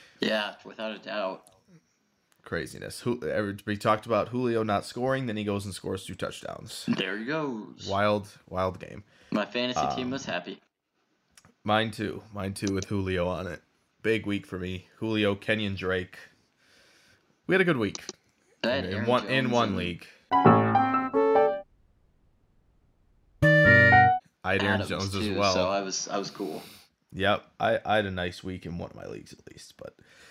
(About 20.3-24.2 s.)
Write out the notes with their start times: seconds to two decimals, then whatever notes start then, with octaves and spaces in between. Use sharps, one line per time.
20.31 C#4 F#5 B5
20.45 A1 A2 E6
20.75 C4 G5
20.94 E6
21.13 C#4 A4
21.35 D5 G5
23.43 D#3 D5
23.66 G2 B2 A#4
23.92 F#5